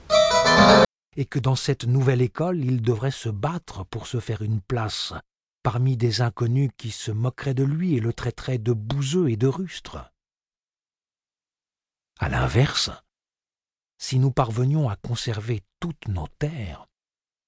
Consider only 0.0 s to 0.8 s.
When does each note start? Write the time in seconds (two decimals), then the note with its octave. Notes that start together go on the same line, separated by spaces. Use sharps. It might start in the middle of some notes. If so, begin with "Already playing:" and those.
0.10 D#5 E5 D6
0.31 B4 E5
0.45 E2 B4 D5 C6
0.57 G#2 C#3 G3 G#3 A#3
0.68 C2 G#2 C3 A3 D#4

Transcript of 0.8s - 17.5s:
et que dans cette nouvelle école il devrait se battre pour se faire une place parmi des inconnus qui se moqueraient de lui et le traiteraient de bouseux et de rustre. À l'inverse, si nous parvenions à conserver toutes nos terres,